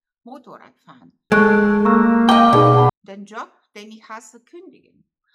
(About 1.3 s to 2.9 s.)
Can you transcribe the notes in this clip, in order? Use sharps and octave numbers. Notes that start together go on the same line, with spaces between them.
G#3 A4 C#6 F#6 D7
A#3 A#5 C#6 E6
D#5 F5 G5 D6
B2 D#4 G#4 D5
F#5 A5 B5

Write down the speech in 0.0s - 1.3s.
Motorradfahren.